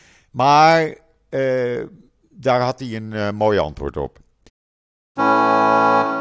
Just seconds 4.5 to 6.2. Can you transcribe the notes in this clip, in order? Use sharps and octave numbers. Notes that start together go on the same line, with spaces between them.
A2 E3 C#4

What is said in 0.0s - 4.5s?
Maar daar had hij een mooi antwoord op.